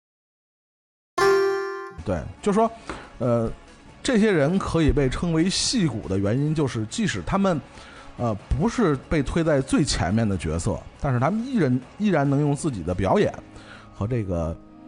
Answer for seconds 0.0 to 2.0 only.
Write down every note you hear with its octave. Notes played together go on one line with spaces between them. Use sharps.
F4 G4